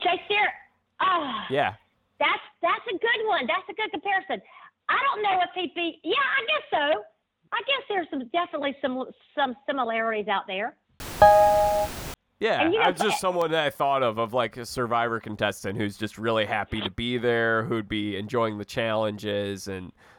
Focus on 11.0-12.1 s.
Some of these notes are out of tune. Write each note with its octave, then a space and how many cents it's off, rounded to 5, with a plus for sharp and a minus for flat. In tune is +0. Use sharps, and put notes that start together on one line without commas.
D#5 +0 G#5 -10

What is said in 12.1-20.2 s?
Yeah, you know, I'm just someone that I thought of of like a Survivor contestant who's just really happy to be there, who'd be enjoying the challenges and